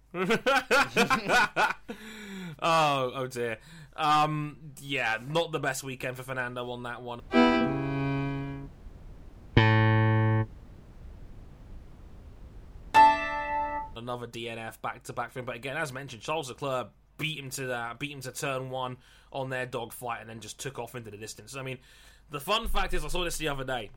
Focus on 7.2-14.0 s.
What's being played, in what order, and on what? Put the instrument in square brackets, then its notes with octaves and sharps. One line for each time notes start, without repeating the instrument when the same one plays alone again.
[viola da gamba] B3 E4 G4
C#3
[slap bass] A2
[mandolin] D4 E5 [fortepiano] A5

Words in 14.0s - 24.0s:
Another DNF back to back for him. But again, as mentioned, Charles Leclerc beat him to that, beat him to turn one on their dogfight, and then just took off into the distance. I mean, the fun fact is, I saw this the other day.